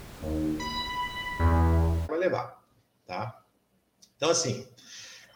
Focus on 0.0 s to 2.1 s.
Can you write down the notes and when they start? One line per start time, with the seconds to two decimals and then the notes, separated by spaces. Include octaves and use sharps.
0.22 D#2
0.60 B5
1.39 E2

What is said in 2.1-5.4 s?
vai levar, tá? Então, assim,